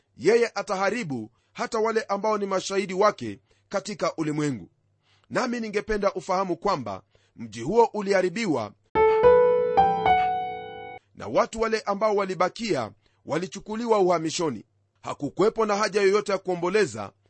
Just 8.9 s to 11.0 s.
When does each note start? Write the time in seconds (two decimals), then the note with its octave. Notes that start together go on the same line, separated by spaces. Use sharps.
8.95 A4
9.23 B4
9.77 G5
10.06 F#5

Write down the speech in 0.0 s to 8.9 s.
yeye ataharibu hata wale ambao ni mashahidi wake katika ulimwengu. Nami ningependa ufahamu kwamba mji huo uliharibiwa